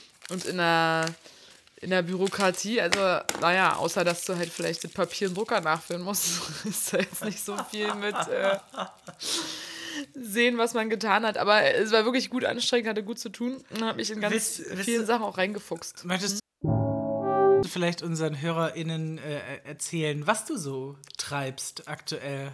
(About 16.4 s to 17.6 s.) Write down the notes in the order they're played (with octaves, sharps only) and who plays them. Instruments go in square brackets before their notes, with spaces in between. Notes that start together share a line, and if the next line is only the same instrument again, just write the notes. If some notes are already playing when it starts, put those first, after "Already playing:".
[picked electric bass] A2 D#3 [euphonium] C#4
[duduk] G4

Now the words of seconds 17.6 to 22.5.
du vielleicht unseren HörerInnen äh, erzählen, was du so treibst aktuell?